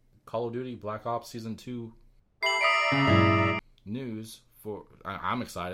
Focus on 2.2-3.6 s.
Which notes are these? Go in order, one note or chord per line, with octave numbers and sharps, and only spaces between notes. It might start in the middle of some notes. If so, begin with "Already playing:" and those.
G4 A4 E5 B5 C7 F#7
D5 E5 A#5 D#6 B6 C#7 D7
C#3
G2 A#2 F#3 G#3 E4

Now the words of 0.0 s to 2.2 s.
Call of Duty Black Ops Season Two